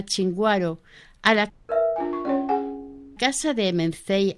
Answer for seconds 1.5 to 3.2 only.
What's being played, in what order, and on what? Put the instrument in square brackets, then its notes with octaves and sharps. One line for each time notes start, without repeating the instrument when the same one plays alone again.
[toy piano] A#4 B4 E5
[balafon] D4 F4 G#5
C#6
[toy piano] C#4 G4 [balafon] C#5 D5
[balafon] G#4 F#5 G#5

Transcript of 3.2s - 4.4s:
casa de Mencey